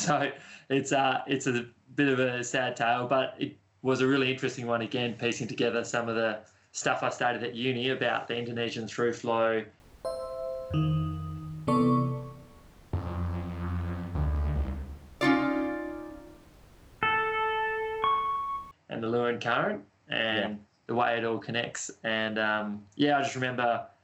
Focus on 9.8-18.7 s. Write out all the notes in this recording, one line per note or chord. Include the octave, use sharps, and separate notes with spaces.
C5 E5
F2 D#3
C3 E3 B3 A4 D5 C#6
F2
D2
C2
C#4 D#4 F4 D5
A4
C#6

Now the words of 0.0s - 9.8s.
So it's uh, it's a bit of a sad tale, but it was a really interesting one again, piecing together some of the stuff I studied at uni about the Indonesian through flow